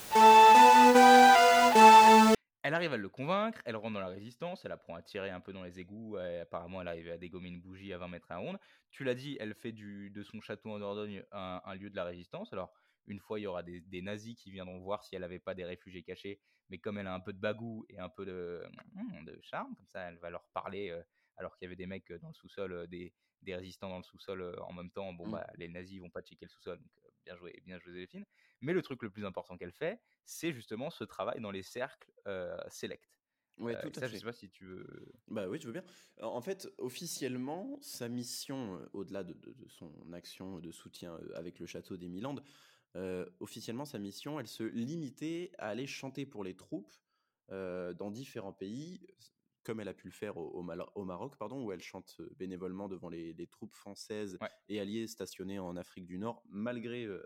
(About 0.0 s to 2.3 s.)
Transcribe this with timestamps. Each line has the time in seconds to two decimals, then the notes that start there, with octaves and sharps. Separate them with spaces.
0.14 A3 A4 A5
0.54 B3 B4
0.95 B3 B4 G5
1.35 F5
1.75 A3 A4 A5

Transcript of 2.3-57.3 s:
elle arrive à le convaincre, elle rentre dans la résistance, elle apprend à tirer un peu dans les égouts, apparemment elle arrive à dégommer une bougie à 20 mètres à ronde. Tu l'as dit, elle fait de son château en Dordogne un, lieu de la résistance. Alors, une fois, il y aura des, nazis qui viendront voir si elle n'avait pas des réfugiés cachés, mais comme elle a un peu de bagou et un peu de, de charme, comme ça, elle va leur parler, euh, alors qu'il y avait des mecs dans le sous-sol, euh, des, des résistants dans le sous-sol euh, en même temps. Bon, mmh. bah, les nazis vont pas checker le sous-sol, donc euh, bien joué, bien joué Zéphine. Mais le truc le plus important qu'elle fait, c'est justement ce travail dans les cercles euh, select. Ouais, tout à ça, fait. Je sais pas si tu veux. Bah oui, je veux bien. En fait, officiellement, sa mission, au-delà de, son action de soutien avec le château des Milandes, officiellement, sa mission, elle se limitait à aller chanter pour les troupes dans différents pays comme elle a pu le faire au, au, Maroc, pardon, où elle chante bénévolement devant les, troupes françaises et alliées stationnées en Afrique du Nord, malgré,